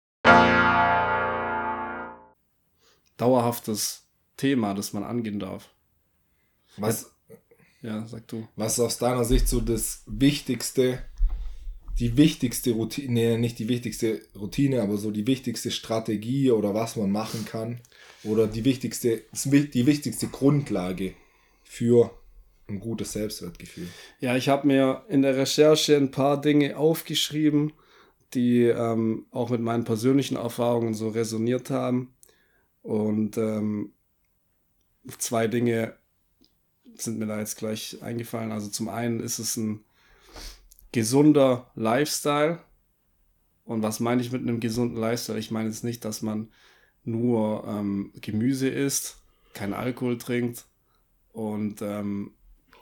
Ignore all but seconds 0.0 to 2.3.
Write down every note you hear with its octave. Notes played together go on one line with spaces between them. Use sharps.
A#1 F2 F5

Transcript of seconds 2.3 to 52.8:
dauerhaftes Thema, das man angehen darf. Was, ja, sag du. Was ist aus deiner Sicht so das Wichtigste, die wichtigste Routine, nee, nicht die wichtigste Routine, aber so die wichtigste Strategie oder was man machen kann oder die wichtigste, die wichtigste Grundlage für ein gutes Selbstwertgefühl? Ja, ich habe mir in der Recherche ein paar Dinge aufgeschrieben, die ähm, auch mit meinen persönlichen Erfahrungen so resoniert haben. Und ähm, zwei Dinge sind mir da jetzt gleich eingefallen. Also zum einen ist es ein gesunder Lifestyle. Und was meine ich mit einem gesunden Lifestyle? Ich meine jetzt nicht, dass man nur ähm, Gemüse isst, kein Alkohol trinkt und ähm,